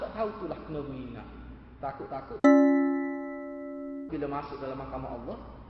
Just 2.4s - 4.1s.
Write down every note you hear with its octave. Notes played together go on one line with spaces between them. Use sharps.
C#4 F4 D5 E6 B6